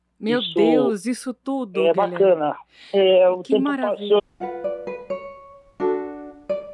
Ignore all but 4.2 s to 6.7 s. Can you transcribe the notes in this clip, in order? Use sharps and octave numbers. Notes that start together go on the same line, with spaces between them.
F4 B4 F#5
D5
B4
C#5
D4 F#4 A4
D5